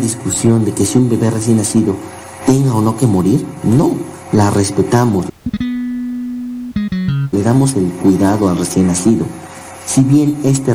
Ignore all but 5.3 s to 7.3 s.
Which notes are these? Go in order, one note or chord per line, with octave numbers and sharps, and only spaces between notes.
B3
G#3
B3
G#3
F#3
C#3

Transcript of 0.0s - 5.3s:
discusión de que si un bebé recién nacido tenga o no que morir, no, la respetamos,